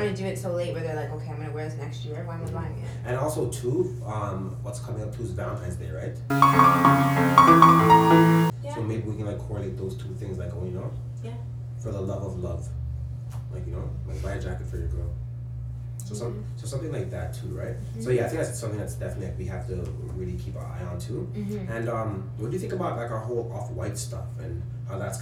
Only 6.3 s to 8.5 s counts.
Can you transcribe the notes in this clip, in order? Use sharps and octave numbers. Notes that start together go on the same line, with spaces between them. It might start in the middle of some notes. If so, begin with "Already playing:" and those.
Already playing: C#3
C#6
F2
C#6
D6
C#3 C#6
F2
C#6
E3 D6
C#6
D6
A2
A#5
E3